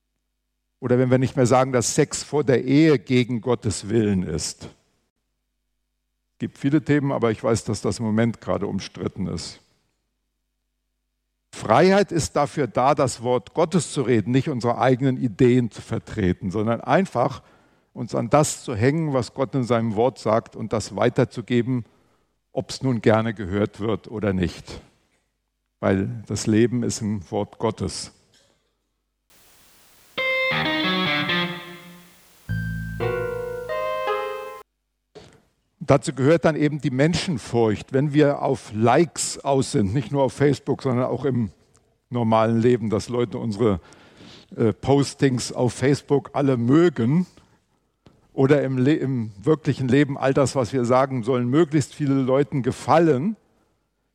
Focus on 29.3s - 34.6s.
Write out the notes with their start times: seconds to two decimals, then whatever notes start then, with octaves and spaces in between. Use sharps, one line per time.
30.18 C5
30.51 D#2
30.65 D#4
30.84 F#3
31.06 D3
31.29 F3
32.49 A1 G6
33.00 A#2 F4 F#4 A#4 B4
33.69 C5 D#5
34.07 G#4 A4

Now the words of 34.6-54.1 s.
Dazu gehört dann eben die Menschenfurcht, wenn wir auf Likes aus sind, nicht nur auf Facebook, sondern auch im normalen Leben, dass Leute unsere äh, Postings auf Facebook alle mögen oder im, im, wirklichen Leben all das, was wir sagen sollen, möglichst viele Leuten gefallen,